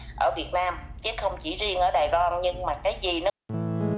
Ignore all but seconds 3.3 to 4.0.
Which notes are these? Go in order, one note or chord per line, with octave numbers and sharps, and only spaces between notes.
A2 E3
G#3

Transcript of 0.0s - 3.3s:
ở Việt Nam chứ không chỉ riêng ở Đài Loan nhưng mà cái gì nó